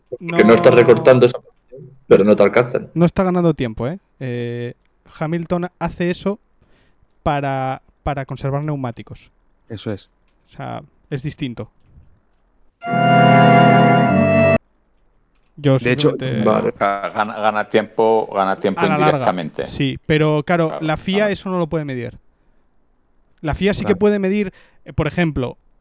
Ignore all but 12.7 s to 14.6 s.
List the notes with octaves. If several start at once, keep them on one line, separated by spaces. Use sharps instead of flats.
C3 E3 G#3 B3 F5
G2 D3 G3 A#3 E5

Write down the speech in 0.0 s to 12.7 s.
Porque no. estás recortando esa posición, pero no te alcanzan. No está ganando tiempo, ¿eh? Eh, Hamilton hace eso para, para conservar neumáticos. Eso es. O sea, es distinto.